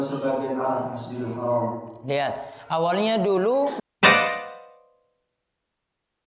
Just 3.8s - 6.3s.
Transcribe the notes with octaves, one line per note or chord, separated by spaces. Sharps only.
B4 C5 D5 D#5 F5 F#5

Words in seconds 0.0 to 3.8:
sebagian arah Masjidil Haram. Lihat, awalnya dulu